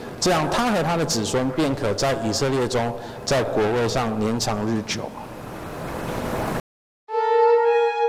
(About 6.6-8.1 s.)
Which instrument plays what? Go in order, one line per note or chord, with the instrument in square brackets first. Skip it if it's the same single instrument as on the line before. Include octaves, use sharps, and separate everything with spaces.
[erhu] A4 [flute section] A#4
[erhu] G#5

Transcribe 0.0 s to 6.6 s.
这样，他和他的子孙便可在以色列中，在国位上年长日久。